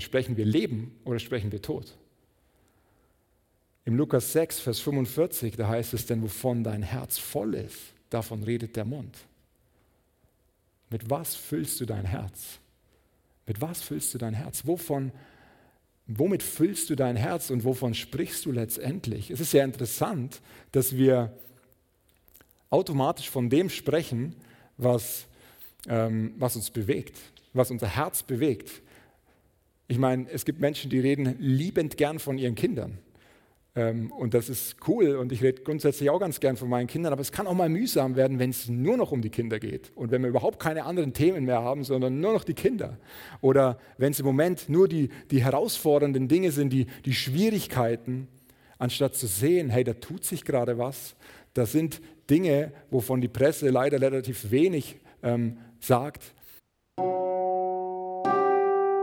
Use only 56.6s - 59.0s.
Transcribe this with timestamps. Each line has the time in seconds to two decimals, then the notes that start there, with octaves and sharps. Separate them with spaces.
56.98 F#3
58.25 G4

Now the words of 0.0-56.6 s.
Sprechen wir Leben oder sprechen wir Tod? Im Lukas 6, Vers 45, da heißt es denn, wovon dein Herz voll ist, davon redet der Mund. Mit was füllst du dein Herz? Mit was füllst du dein Herz? Wovon, womit füllst du dein Herz und wovon sprichst du letztendlich? Es ist sehr interessant, dass wir automatisch von dem sprechen, was, ähm, was uns bewegt, was unser Herz bewegt. Ich meine, es gibt Menschen, die reden liebend gern von ihren Kindern. Ähm, und das ist cool und ich rede grundsätzlich auch ganz gern von meinen Kindern, aber es kann auch mal mühsam werden, wenn es nur noch um die Kinder geht und wenn wir überhaupt keine anderen Themen mehr haben, sondern nur noch die Kinder. Oder wenn es im Moment nur die, die herausfordernden Dinge sind, die, die Schwierigkeiten, anstatt zu sehen, hey, da tut sich gerade was. Das sind Dinge, wovon die Presse leider relativ wenig ähm, sagt